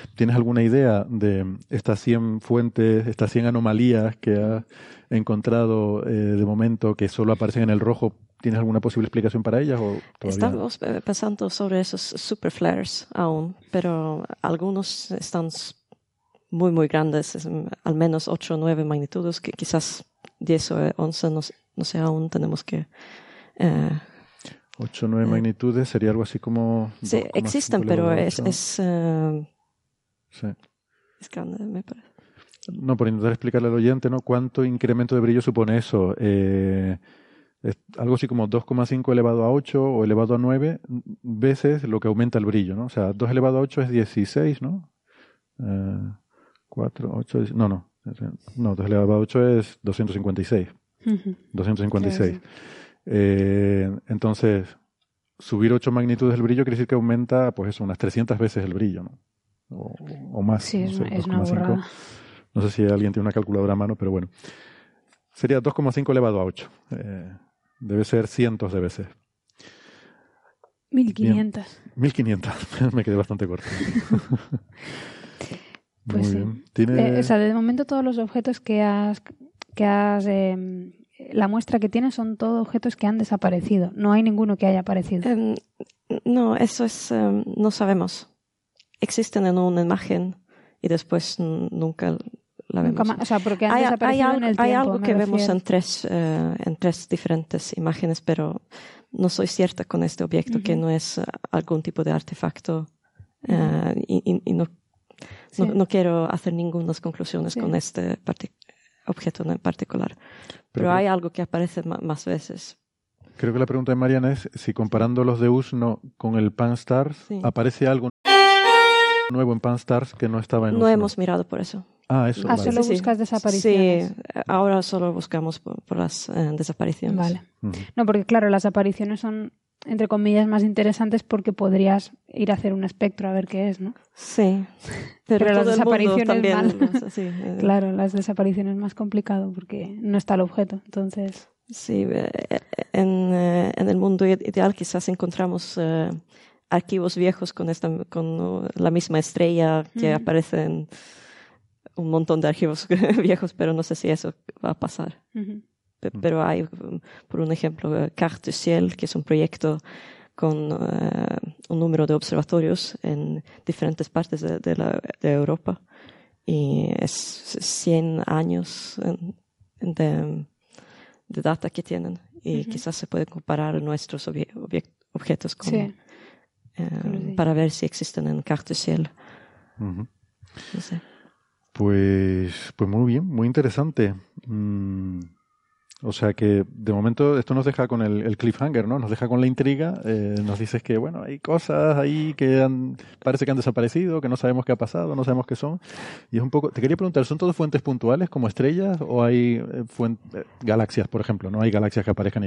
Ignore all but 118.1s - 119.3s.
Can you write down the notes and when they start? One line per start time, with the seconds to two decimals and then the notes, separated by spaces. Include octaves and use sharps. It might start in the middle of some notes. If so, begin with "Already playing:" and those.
118.26 G4
118.64 A#4